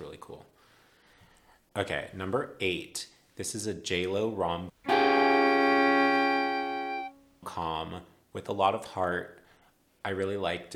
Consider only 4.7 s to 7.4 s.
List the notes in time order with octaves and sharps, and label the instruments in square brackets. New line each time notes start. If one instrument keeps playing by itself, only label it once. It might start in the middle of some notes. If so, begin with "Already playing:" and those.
[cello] C#4 [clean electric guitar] F4 G4 G#4 [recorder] G5